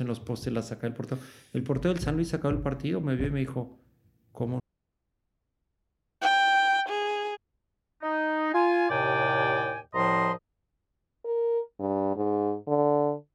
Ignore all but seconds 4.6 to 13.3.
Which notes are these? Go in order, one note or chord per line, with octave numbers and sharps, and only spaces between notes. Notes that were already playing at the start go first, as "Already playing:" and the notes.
G5
G#4
D#4
F4 G#5
D#2 A2 C3 D5 G5 G#5
C2 A2 F3 D#5 A#5 C6
A#4
G2
G#2
D3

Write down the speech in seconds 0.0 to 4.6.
en los postes, la saca el portero. El portero del San Luis sacó el partido, me vio y me dijo, ¿cómo